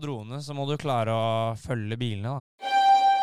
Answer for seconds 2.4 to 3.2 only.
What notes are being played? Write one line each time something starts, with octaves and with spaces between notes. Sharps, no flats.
G5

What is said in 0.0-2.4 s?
drone, så må du klare å følge bilene,